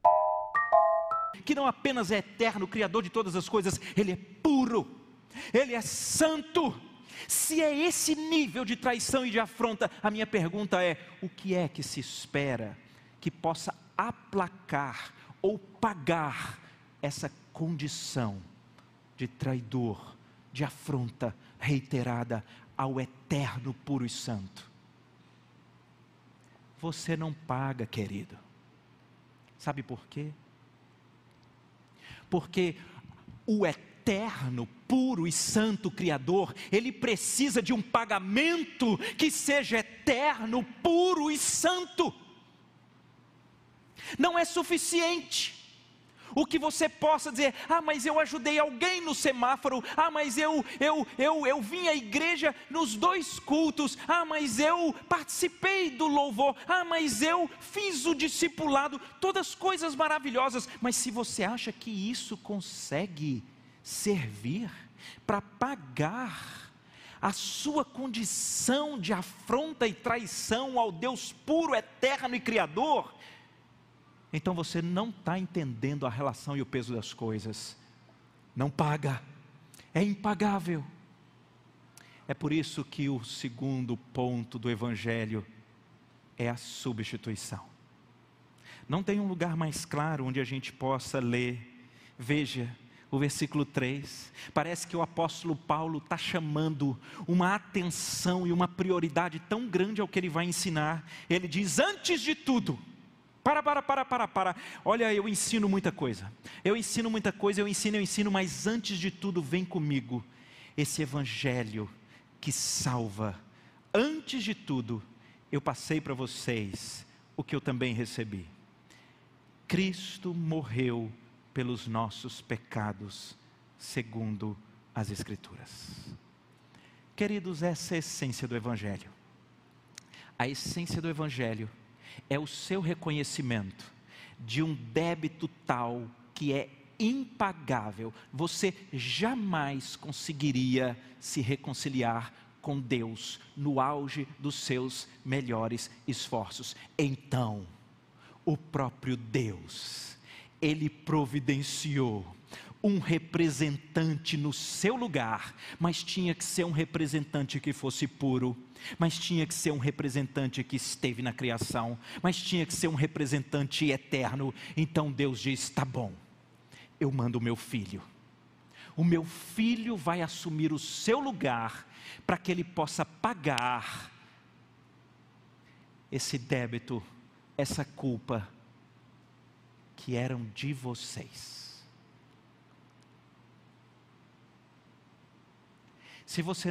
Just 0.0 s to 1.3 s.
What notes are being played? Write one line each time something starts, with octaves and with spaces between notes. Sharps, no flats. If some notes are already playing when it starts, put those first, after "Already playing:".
D#5 F5 G5 A5 B5
D6 A#6
E5 F5 G#5 C6
E6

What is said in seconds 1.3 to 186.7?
que não apenas é eterno, criador de todas as coisas, ele é puro, ele é santo. Se é esse nível de traição e de afronta, a minha pergunta é: o que é que se espera que possa aplacar ou pagar essa condição de traidor de afronta reiterada ao eterno puro e santo. Você não paga, querido. Sabe por quê? Porque o eterno, puro e santo Criador, ele precisa de um pagamento que seja eterno, puro e santo. Não é suficiente. O que você possa dizer, ah, mas eu ajudei alguém no semáforo, ah, mas eu, eu, eu, eu vim à igreja nos dois cultos, ah, mas eu participei do louvor, ah, mas eu fiz o discipulado, todas coisas maravilhosas, mas se você acha que isso consegue servir para pagar a sua condição de afronta e traição ao Deus puro, eterno e criador, então você não está entendendo a relação e o peso das coisas. Não paga, é impagável. É por isso que o segundo ponto do Evangelho é a substituição. Não tem um lugar mais claro onde a gente possa ler. Veja, o versículo 3. Parece que o apóstolo Paulo está chamando uma atenção e uma prioridade tão grande ao que ele vai ensinar. Ele diz: Antes de tudo, para, para, para, para, para. Olha, eu ensino muita coisa. Eu ensino muita coisa, eu ensino, eu ensino, mas antes de tudo, vem comigo esse evangelho que salva. Antes de tudo, eu passei para vocês o que eu também recebi. Cristo morreu pelos nossos pecados, segundo as Escrituras. Queridos, essa é a essência do Evangelho. A essência do Evangelho é o seu reconhecimento de um débito tal que é impagável. Você jamais conseguiria se reconciliar com Deus no auge dos seus melhores esforços. Então, o próprio Deus, ele providenciou um representante no seu lugar, mas tinha que ser um representante que fosse puro, mas tinha que ser um representante que esteve na criação, mas tinha que ser um representante eterno. Então Deus diz: tá bom, eu mando o meu filho. O meu filho vai assumir o seu lugar para que ele possa pagar esse débito, essa culpa que eram de vocês. Se você